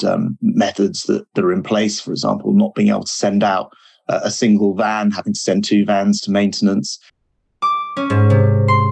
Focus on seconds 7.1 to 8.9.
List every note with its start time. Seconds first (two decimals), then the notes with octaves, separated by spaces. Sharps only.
7.62 D6
7.97 C#4
8.10 G#2
8.30 C3
8.68 C6